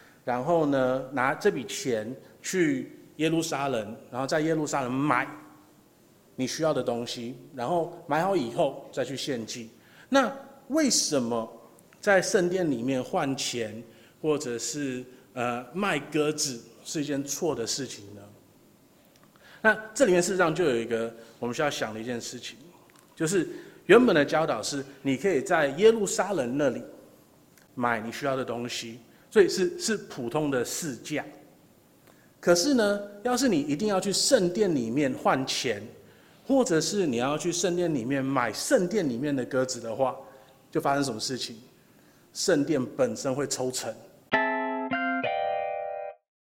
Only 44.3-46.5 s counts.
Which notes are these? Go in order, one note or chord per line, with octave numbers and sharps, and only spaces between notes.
C4 G#4 E5 A5
C4 F5 G6
B4 D5 D#5 F5 G5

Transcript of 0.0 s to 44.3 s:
然后呢拿这笔钱去耶路撒冷，然后在耶路撒冷买。你需要的东西，然后买好以后再去献祭。那为什么在圣殿里面换钱，或者是呃卖鸽子是一件错的事情呢？那这里面事实上就有一个我们需要想的一件事情，就是原本的教导是你可以在耶路撒冷那里买你需要的东西，所以是是普通的市价。可是呢，要是你一定要去圣殿里面换钱。或者是你要去圣殿里面买圣殿里面的鸽子的话，就发生什么事情？圣殿本身会抽成，